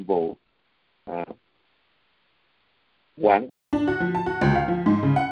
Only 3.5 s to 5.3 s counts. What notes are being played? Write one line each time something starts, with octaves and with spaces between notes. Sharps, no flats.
D4
F#4
F3
A5
F#4
C#2
F5
F3
G#2
C#3
F#5